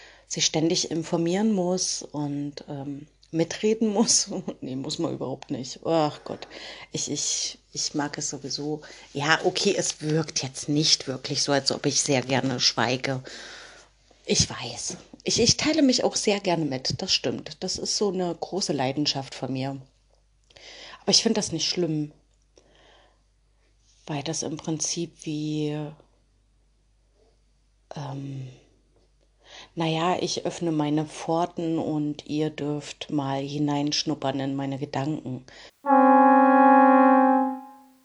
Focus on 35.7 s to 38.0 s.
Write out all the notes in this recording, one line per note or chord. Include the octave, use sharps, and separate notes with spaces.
C4 C#4 G#5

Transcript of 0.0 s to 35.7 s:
sich ständig informieren muss und ähm, mitreden muss. nee, muss man überhaupt nicht. Ach Gott, ich, ich, ich mag es sowieso. Ja, okay, es wirkt jetzt nicht wirklich so, als ob ich sehr gerne schweige. Ich weiß, ich, ich teile mich auch sehr gerne mit, das stimmt. Das ist so eine große Leidenschaft von mir. Aber ich finde das nicht schlimm, weil das im Prinzip wie, ähm, naja, ich öffne meine Pforten und ihr dürft mal hineinschnuppern in meine Gedanken.